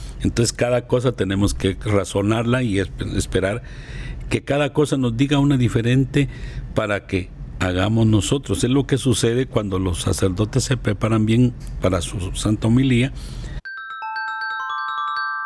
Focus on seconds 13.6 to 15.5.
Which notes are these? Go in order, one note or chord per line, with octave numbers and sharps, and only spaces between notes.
G6
E6
E6
A5
G6
E6
G6
E6
C6
D6
G6
E6
D6
E6
G6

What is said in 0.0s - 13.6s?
Entonces cada cosa tenemos que razonarla y esperar que cada cosa nos diga una diferente para que hagamos nosotros. Es lo que sucede cuando los sacerdotes se preparan bien para su santa homilía.